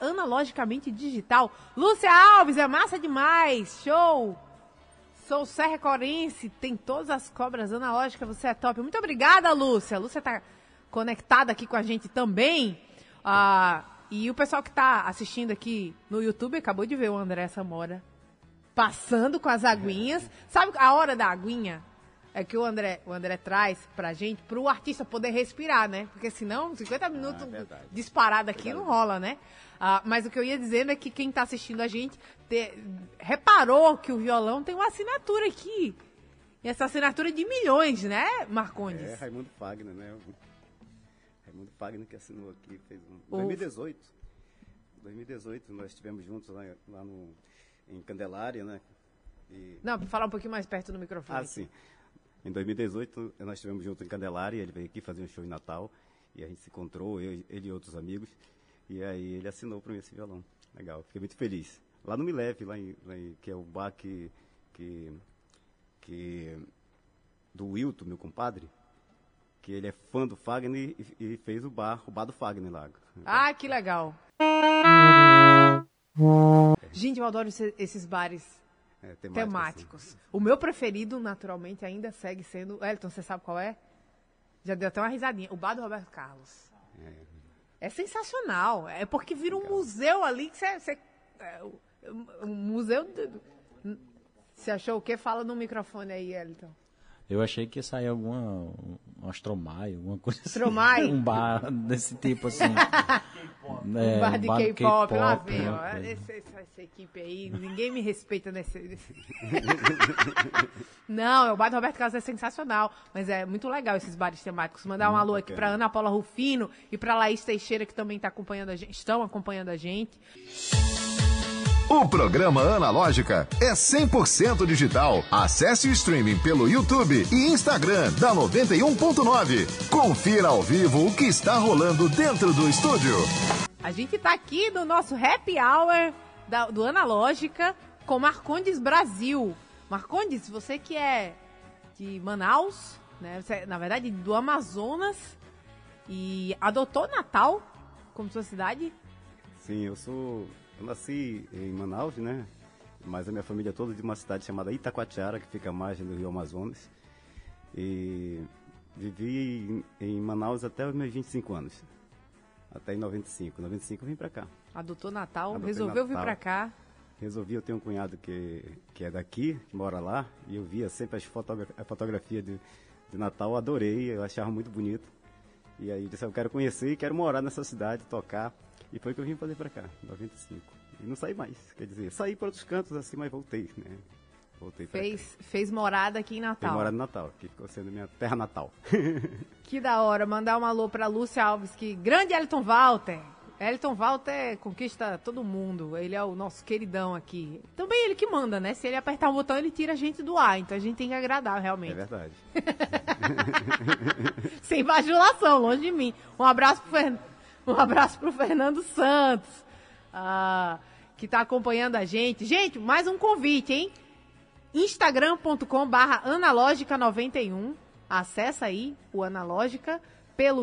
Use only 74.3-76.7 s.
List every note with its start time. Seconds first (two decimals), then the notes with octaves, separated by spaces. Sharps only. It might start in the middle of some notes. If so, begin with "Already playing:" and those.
74.40 D#4
74.62 D#4
74.84 E3 E4
74.99 D#3
75.14 D3
75.28 C#3
76.17 D#3